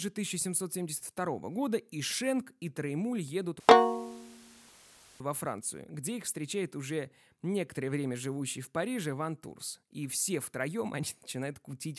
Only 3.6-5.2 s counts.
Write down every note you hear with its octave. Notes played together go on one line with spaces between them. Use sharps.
A#3 F#4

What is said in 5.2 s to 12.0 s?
во Францию, где их встречает уже некоторое время живущий в Париже Ван Турс. И все втроем они начинают кутить